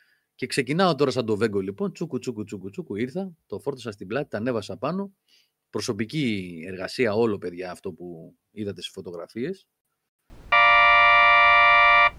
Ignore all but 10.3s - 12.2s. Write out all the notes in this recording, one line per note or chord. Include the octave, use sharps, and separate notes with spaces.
D5 F5 A#5 B5 D6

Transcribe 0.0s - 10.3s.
Και ξεκινάω τώρα σαν το βέγκο λοιπόν. Τσούκου, τσούκου, τσούκου, τσούκου. Ήρθα, το φόρτωσα στην πλάτη, τα ανέβασα πάνω. Προσωπική εργασία όλο, παιδιά, αυτό που είδατε στις φωτογραφίες.